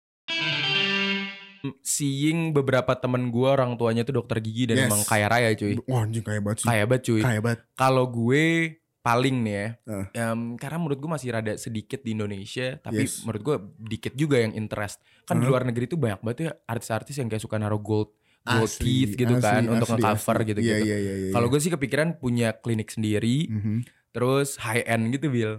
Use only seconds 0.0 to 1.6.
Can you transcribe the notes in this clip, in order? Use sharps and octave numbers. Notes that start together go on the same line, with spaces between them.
E4
D#3
D3
G4
G3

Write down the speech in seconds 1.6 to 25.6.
seeing beberapa temen gua orang tuanya tuh dokter gigi dan Yes. emang kaya raya cuy. Wah anjing kayak banget sih. Kaya banget cuy. Kaya banget. Kalau gue paling nih ya, Eh. em, karena menurut gue masih rada sedikit di Indonesia, tapi Yes. menurut gue dikit juga yang interest. Kan di luar negeri tuh banyak banget ya artis-artis yang kayak suka naruh gold, gold Asli, teeth gitu asli, kan untuk asli, nge-cover asli. gitu-gitu. Iya, iya, iya, iya. Kalau gue sih kepikiran punya klinik sendiri, Mhm. terus high end gitu Bill.